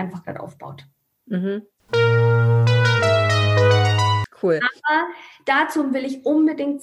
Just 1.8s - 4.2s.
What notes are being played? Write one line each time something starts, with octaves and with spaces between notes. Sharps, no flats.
A#2 A#4
B4
A#4
G#2 E5
D#5
B4
F#5
A#5
B5